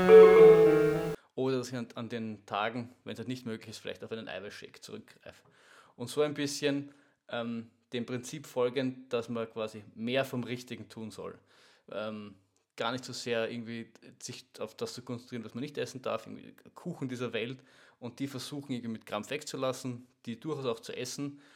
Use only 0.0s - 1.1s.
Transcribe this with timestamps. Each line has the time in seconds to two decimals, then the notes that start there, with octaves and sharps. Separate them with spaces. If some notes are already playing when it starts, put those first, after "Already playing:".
Already playing: F#3
0.09 A4
0.23 G4
0.36 E3 A4
0.65 D#3
0.94 E3